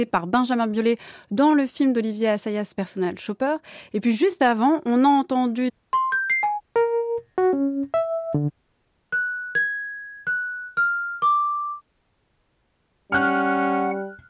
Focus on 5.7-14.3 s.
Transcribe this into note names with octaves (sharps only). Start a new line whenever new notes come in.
C6
G6
C7
G#5
A#4
F#4
C#4
E5
D3
F#6
G#6
F#6
F6
D6
G3 C#4 F#5 F6 F#6